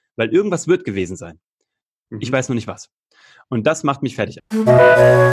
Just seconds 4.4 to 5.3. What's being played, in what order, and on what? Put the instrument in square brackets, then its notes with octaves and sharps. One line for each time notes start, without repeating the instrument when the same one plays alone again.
[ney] A3
[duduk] B2 [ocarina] D#5 [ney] E5
[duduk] B4
[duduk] B2 [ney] C#5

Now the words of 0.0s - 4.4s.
weil irgendwas wird gewesen sein. Mhm. Ich weiß nur nicht was. Und das macht mich fertig.